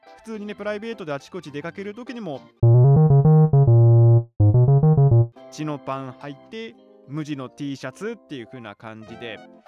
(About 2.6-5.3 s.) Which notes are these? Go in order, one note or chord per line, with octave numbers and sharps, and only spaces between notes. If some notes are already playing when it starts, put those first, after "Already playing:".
A#2
B2
C#3
D#3
C#3
D#3
C#3
A#2
G#2
B2
C#3
D#3
C#3
A#2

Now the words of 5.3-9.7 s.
血のパン履いて 無地の T シャツっていう風な感じで